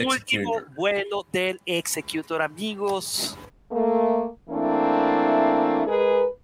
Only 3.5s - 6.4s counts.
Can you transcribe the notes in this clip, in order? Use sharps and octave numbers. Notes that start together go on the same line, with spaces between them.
A3 A#3
E3 A3 A#3 C4 D4 E4
G#3 G#4 A#4 B4